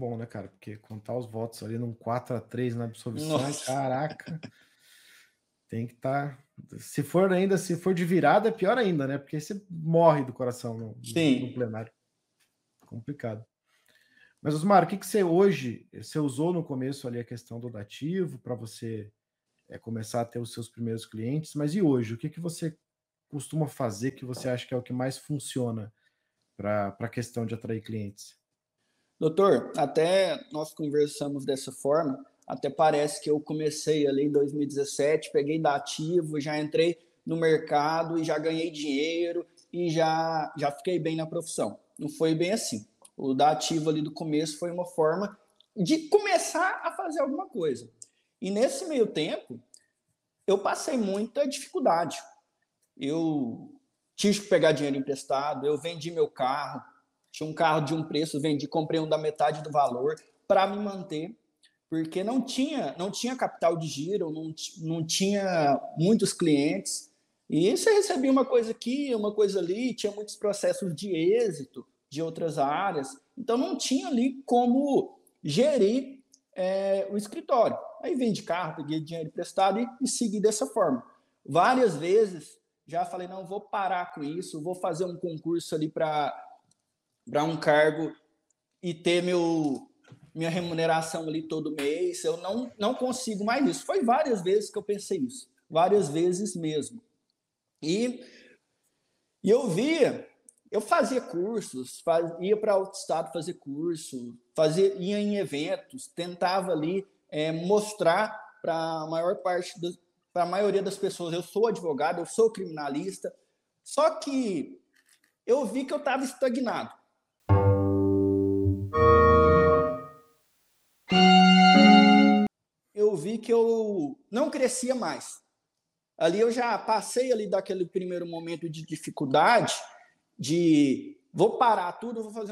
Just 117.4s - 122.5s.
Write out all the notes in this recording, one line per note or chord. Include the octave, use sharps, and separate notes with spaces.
G2
E2 A2 A#4 D#5 C#6
F2 D3
F#3 F#5 F6 C7
G#3 C#4